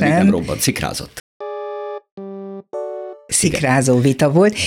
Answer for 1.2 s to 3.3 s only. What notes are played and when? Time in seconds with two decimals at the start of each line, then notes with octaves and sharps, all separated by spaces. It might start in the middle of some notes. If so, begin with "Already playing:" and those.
1.40 G#4 D5
2.17 G3
2.73 F#4 A4 D5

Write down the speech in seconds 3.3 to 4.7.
Szikrázó igen. vita volt.